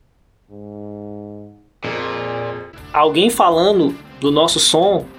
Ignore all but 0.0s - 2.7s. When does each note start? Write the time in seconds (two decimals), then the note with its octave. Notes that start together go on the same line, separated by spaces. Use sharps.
0.51 G#2
1.84 F2 A#2 G#4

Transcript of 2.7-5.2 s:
alguém falando do nosso som,